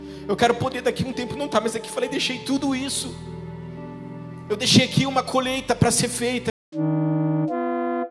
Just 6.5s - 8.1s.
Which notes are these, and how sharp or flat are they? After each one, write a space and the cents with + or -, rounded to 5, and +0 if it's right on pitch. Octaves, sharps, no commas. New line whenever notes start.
D#3 +10 D4 -15
B3 +20 F4 -25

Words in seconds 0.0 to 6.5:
Eu quero poder daqui um tempo não estar tá mais aqui, falei, deixei tudo isso. Eu deixei aqui uma colheita para ser feita.